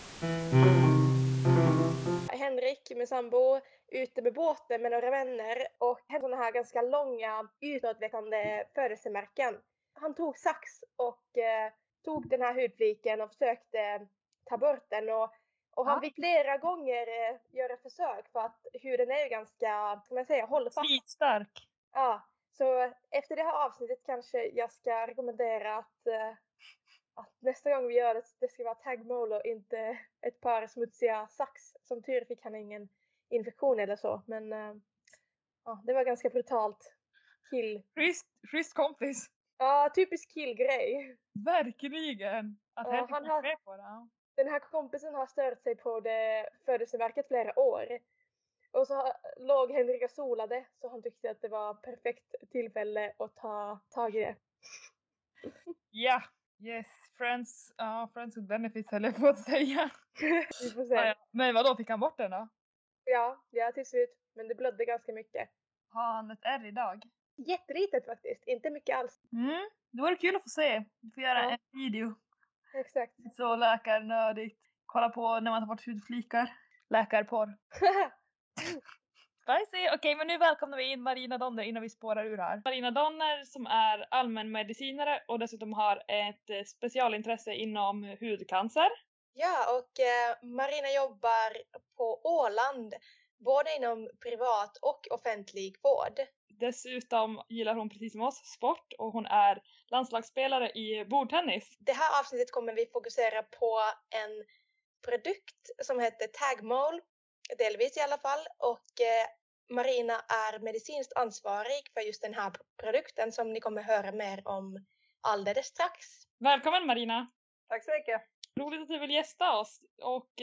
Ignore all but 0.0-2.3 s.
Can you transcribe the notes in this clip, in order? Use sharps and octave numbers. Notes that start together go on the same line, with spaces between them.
E3
C3
F#3
F3
D#3
C3 F3
E3
D#3
E3
F3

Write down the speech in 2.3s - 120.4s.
Henrik, min sambo, ute med båten med några vänner och hade sådana här ganska långa utåtväckande födelsemärken. Han tog sax och eh, tog den här hudfliken och försökte ta bort den och, och han ja. fick flera gånger eh, göra försök för att huden är ju ganska, ska man säga, hållfast. Slitstark. Ja, så efter det här avsnittet kanske jag ska rekommendera att eh, att nästa gång vi gör det, det ska vara tagmål och inte ett par smutsiga sax. Som tur fick han ingen infektion eller så men äh, ja, det var ganska brutalt. Kill. Schysst kompis. Ja, typisk killgrej. Verkligen! Att ja, han har, med på det. Den här kompisen har stört sig på det födelseverket flera år. Och så låg Henrik och solade så han tyckte att det var perfekt tillfälle att ta tag i det. Ja, Yes, friends, ja, uh, friends with benefits höll jag på att säga. Vi får se. Ja, Men vadå, fick han bort den då? Ja, ja till slut. Men det blödde ganska mycket. Har han ett ärr idag? Jättelitet faktiskt, inte mycket alls. Mm, det vore kul att få se. Du får göra ja. en video. Exakt. Så läkarnördigt. Kolla på när man tar bort hudflikar. Läkarporr. Spicy! Okej, okay, men nu välkomnar vi in Marina Donner innan vi spårar ur här. Marina Donner som är allmänmedicinare och dessutom har ett eh, specialintresse inom hudcancer. Ja, och eh, Marina jobbar på Åland, både inom privat och offentlig vård. Dessutom gillar hon precis som oss sport och hon är landslagsspelare i bordtennis. Det här avsnittet kommer vi fokusera på en produkt som heter Tagmole delvis i alla fall. Och eh, Marina är medicinskt ansvarig för just den här produkten som ni kommer höra mer om alldeles strax. Välkommen Marina! Tack så mycket! Roligt att du vill gästa oss. Och